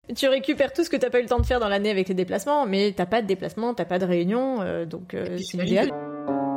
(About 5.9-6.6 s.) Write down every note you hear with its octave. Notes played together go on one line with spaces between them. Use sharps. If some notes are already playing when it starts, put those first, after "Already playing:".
Already playing: D3
C#3